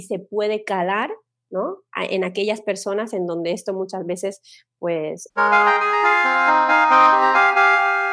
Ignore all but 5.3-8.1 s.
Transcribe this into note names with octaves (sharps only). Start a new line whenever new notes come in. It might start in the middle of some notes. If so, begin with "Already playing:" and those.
G#3 A#4 C#5
F5 G#5
G#4
G5 A#5
G#4 G#5
A#5
F4 F5 G#5
C4
D#4
D#4 F5 G#5
C4 D#5 G5
G4
A#5
G4 F5 G#5
G4 F5 G#5
G4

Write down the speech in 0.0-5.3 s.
se puede calar ¿no? En aquellas personas en donde esto muchas veces pues